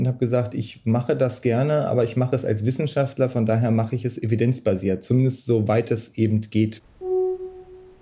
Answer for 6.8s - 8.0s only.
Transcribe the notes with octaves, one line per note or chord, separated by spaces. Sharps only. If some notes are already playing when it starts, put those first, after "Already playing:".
F#4